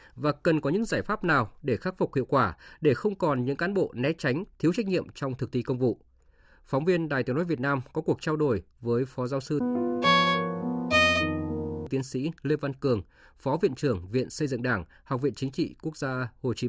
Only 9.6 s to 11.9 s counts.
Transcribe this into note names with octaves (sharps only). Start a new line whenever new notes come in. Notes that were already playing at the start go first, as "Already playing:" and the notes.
Already playing: B3
F4
F3 C#5
A#4
B3
F2 D#5
D#3
A#3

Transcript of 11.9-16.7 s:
Tiến sĩ Lê Văn Cường, Phó Viện trưởng Viện Xây dựng Đảng, Học viện Chính trị Quốc gia Hồ Chí